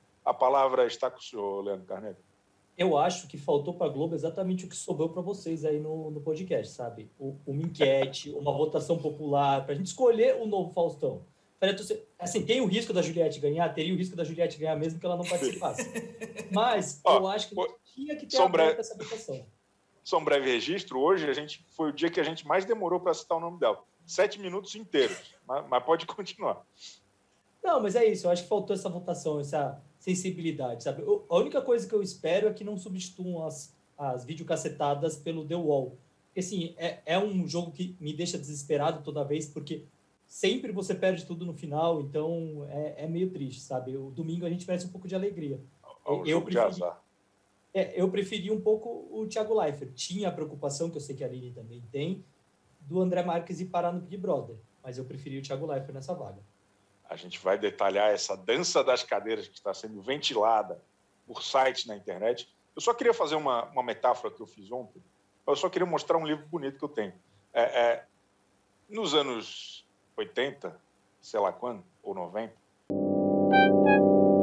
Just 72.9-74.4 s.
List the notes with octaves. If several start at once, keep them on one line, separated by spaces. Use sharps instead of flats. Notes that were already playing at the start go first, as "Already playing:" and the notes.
Already playing: G#1 G2 G3
G5
G#5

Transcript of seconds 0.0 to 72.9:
A palavra está com o senhor, Leandro Carneiro. Eu acho que faltou para a Globo exatamente o que sobrou para vocês aí no, no podcast, sabe? O, uma enquete, uma votação popular, para a gente escolher o novo Faustão. Assim, tem o risco da Juliette ganhar? Teria o risco da Juliette ganhar mesmo que ela não participasse. Mas eu acho que tinha que ter aberto essa votação. Só um breve registro. Hoje a gente foi o dia que a gente mais demorou para citar o nome dela. Sete minutos inteiros. mas, mas pode continuar. Não, mas é isso. Eu acho que faltou essa votação, essa sensibilidade, sabe? a única coisa que eu espero é que não substituam as, as videocacetadas pelo The Wall. Porque, assim, é, é um jogo que me deixa desesperado toda vez, porque sempre você perde tudo no final, então é, é meio triste, sabe? O domingo a gente merece um pouco de alegria. O eu preferi, é, eu preferi um pouco o Thiago Leifert. Tinha a preocupação, que eu sei que a Aline também tem, do André Marques ir parar no Big Brother, mas eu preferi o Thiago Leifert nessa vaga. A gente vai detalhar essa dança das cadeiras que está sendo ventilada por sites na internet. Eu só queria fazer uma, uma metáfora que eu fiz ontem. Eu só queria mostrar um livro bonito que eu tenho. É, é, nos anos 80, sei lá quando, ou 90,